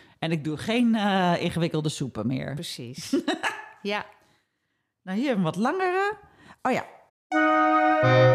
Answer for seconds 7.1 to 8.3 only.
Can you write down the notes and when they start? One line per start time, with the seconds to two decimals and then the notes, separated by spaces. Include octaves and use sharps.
7.32 D#4 F#5
8.03 B2 C4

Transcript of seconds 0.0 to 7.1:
En ik doe geen eh, ingewikkelde soepen meer. precies. ja. Nou, hier een wat langere. Oh ja,